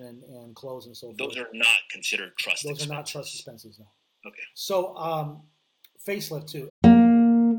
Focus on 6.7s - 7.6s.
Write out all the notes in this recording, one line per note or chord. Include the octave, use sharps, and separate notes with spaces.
A#3